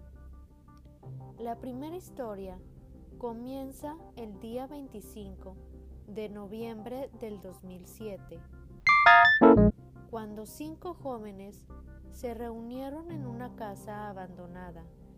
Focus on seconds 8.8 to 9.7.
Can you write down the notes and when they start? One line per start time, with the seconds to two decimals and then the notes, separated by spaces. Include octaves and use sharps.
8.87 D6 C7
9.06 F5 A#5 D#6 G#6 A6
9.25 A6
9.41 A#3 C#4 E4 A4 A#4
9.56 A#1 G#3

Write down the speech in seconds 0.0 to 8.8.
La primera historia comienza el día 25 de noviembre del 2007,